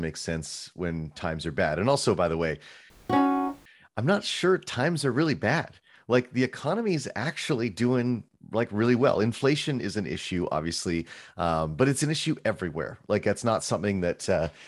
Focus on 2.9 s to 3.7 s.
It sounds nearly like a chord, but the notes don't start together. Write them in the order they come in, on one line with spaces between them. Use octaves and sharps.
F#4 C#4 D#4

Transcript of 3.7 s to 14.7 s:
I'm not sure times are really bad. Like the economy is actually doing like really well. Inflation is an issue, obviously, um, but it's an issue everywhere. Like that's not something that uh,